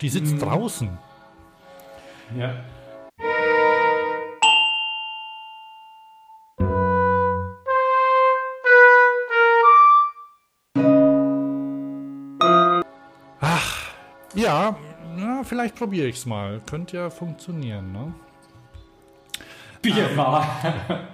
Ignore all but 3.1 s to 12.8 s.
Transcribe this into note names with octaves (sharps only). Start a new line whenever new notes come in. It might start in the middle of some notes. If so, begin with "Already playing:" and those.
D#4 A#4 B4
A5 F7 G7
F#2 B4
C5
B4
A#4
D6
C#3 G#3 B4 D#5
F3 E4 E5 D#6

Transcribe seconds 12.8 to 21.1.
Ach, ja, na, vielleicht probiere ich es mal. Könnte ja funktionieren, ne? Bierwarner.